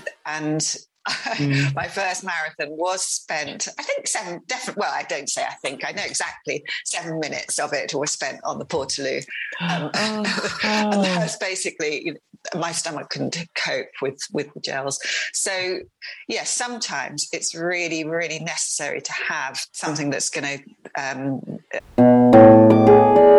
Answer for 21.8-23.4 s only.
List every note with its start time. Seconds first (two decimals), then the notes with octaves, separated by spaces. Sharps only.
21.98 B2
22.33 A2
22.70 D6
22.87 G#4
23.16 D5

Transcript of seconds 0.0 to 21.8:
and Mm. my first marathon was spent, I think seven, definitely, well, I don't say I think, I know exactly seven minutes of it was spent on the Portaloo. Um, oh, and that was basically, my stomach couldn't cope with, with the gels. So, yes, sometimes it's really, really necessary to have something that's going to um,